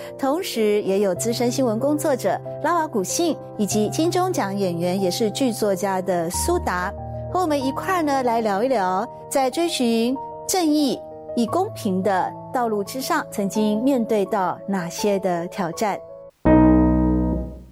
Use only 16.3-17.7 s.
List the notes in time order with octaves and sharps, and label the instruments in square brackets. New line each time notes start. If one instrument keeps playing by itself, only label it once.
[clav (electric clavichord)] B1 D#4